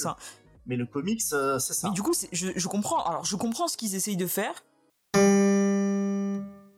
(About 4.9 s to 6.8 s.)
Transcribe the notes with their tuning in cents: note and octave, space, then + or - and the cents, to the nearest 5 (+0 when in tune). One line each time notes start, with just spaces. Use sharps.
G3 +20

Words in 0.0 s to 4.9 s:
c'est ça. Mais le comics, euh, c'est ça. Mais du coup, c'est- je, je comprends. Alors, je comprends ce qu'ils essayent de faire,